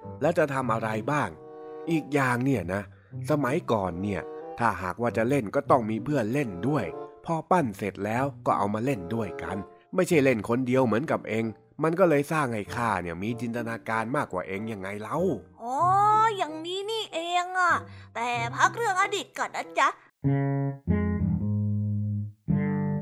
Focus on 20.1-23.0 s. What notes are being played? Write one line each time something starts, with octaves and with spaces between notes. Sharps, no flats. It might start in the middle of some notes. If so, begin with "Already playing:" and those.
C#3
F2 G#3
E1 G2
G#2
G1 G2 D3